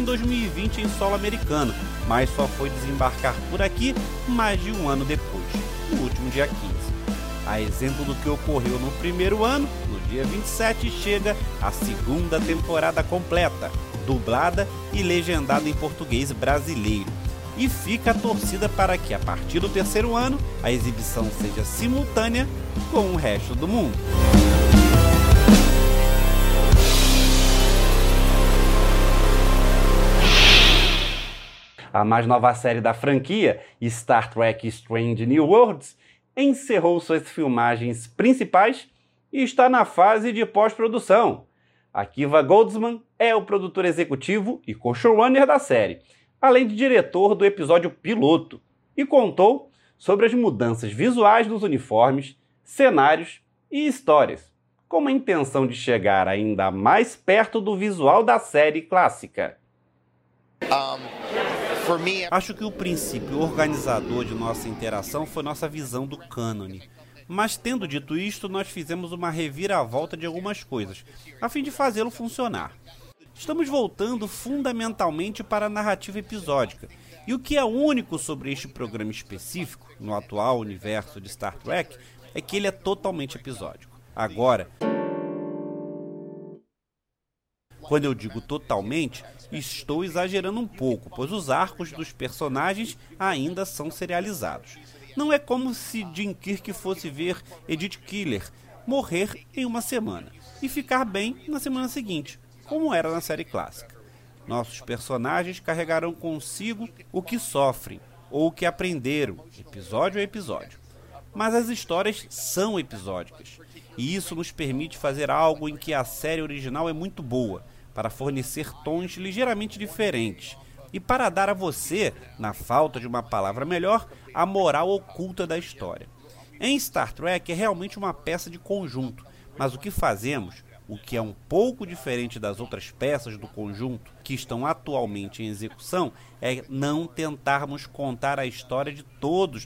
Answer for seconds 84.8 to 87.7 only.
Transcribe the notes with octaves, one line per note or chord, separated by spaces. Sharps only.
D#3 F3 G3 A3 C#4 D4